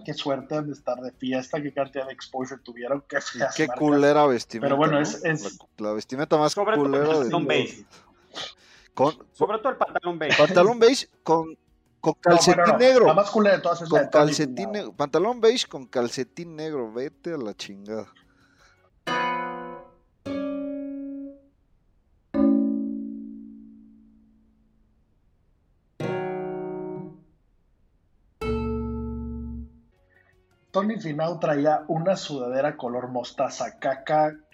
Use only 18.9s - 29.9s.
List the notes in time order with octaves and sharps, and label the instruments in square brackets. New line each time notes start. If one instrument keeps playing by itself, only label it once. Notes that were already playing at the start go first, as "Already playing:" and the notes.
[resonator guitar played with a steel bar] F3 B3 C4 B4 C#5 F#5
[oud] C#4 D5
[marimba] A3 C#4 E4 C#5 D5
[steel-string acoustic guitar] D#3 F#3
[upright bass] C#2 A#2 [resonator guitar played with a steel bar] A4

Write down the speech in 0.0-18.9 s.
Qué suerte de estar de fiesta, qué cantidad de exposure tuvieron. Qué, qué culera vestimenta. Pero bueno, es, La, vestimenta más Sobre culera todo el beige. Con, Sobre todo el pantalón beige. Pantalón beige con con calcetín negro. La más culera de todas es con calcetín negro. Pantalón beige con calcetín negro. Vete a la chingada.